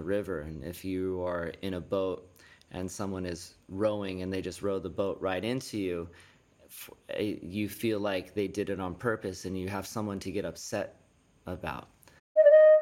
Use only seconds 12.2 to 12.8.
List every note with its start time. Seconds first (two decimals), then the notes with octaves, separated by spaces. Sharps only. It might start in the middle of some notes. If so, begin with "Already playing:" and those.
12.36 D#5
12.44 D5
12.50 D#5